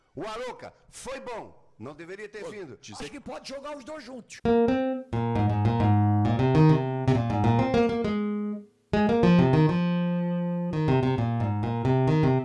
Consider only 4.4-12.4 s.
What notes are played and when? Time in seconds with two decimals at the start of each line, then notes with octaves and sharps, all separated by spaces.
4.45 A#3
4.68 C4
5.13 A#2
5.35 G#2
5.50 G#2
5.65 A#2
5.80 G#2
6.25 A#2
6.39 C3
6.55 D#3
6.69 C3
7.08 C3
7.15 A#2
7.30 G#2
7.44 A#2
7.59 C4
7.74 A#3
7.89 A#3
8.04 G#3
8.93 G#3
9.09 A#3
9.23 F3
9.39 C3
9.53 D#3
9.69 F3
10.73 D#3
10.88 C3
11.03 C3
11.18 A#2
11.40 G#2
11.63 A#2
11.85 C3
12.08 D#3
12.23 C3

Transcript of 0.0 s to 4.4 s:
O Aroca foi bom. Não deveria ter Pô, vindo. Acho que pode jogar os dois juntos.